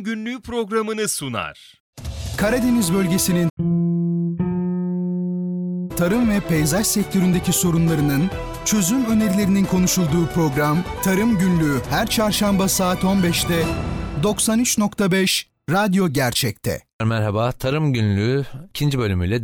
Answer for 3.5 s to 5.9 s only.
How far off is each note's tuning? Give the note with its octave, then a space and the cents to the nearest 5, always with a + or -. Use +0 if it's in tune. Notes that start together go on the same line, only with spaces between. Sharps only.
F3 -35
F3 +45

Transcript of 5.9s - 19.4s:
tarım ve peyzaj sektöründeki sorunlarının çözüm önerilerinin konuşulduğu program Tarım Günlüğü her çarşamba saat 15'te 93.5 Radyo Gerçek'te. Merhaba, Tarım Günlüğü ikinci bölümüyle